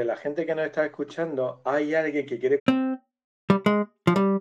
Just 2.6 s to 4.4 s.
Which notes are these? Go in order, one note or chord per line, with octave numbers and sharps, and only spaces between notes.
C4
G3
G#3
F3
G3